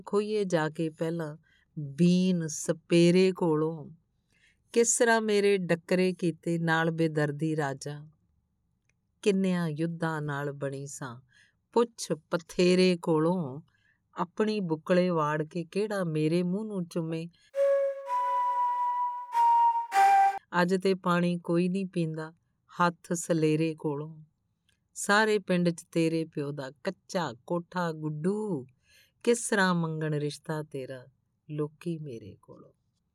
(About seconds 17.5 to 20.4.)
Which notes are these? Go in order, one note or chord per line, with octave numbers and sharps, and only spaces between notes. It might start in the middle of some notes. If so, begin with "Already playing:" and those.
C#5
B5
A#5
G5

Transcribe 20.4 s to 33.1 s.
ਅੱਜ ਤੇ ਪਾਣੀ ਕੋਈ ਨਹੀਂ ਪੀਂਦਾ, ਹੱਥ ਸਲੇਰੇ ਕੋਲੋਂ। ਸਾਰੇ ਪਿੰਡ 'ਚ ਤੇਰੇ ਪਿਓ ਦਾ ਕੱਚਾ ਕੋਠਾ ਗੁੱਡੂ, ਕਿਸ ਤਰ੍ਹਾਂ ਮੰਗਣ ਰਿਸ਼ਤਾ ਤੇਰਾ ਲੋਕੀ ਮੇਰੇ ਕੋਲੋਂ?